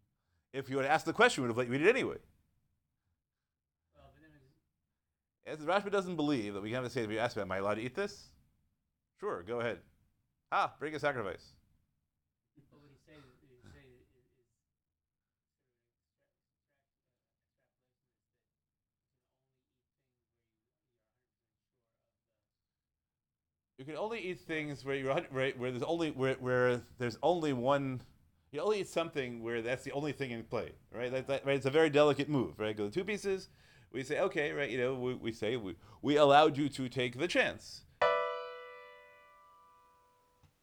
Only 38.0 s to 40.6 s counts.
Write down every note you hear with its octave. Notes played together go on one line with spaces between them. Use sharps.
B4 D5 E5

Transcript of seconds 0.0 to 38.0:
If you had asked the question, we would have let you eat it anyway. well, but then it's, As the Rashba doesn't believe that we can have to say, if you ask me, am I allowed to eat this? Sure, go ahead. Ah, bring a sacrifice. you can only eat things where you're 100% sure of the You can only eat things where you're hun- right, where there's only where, where there's only one. You only eat something where that's the only thing in play, right? That, that, right? It's a very delicate move, right? Go the two pieces. We say, okay, right? You know, we, we say we, we allowed you to take the chance,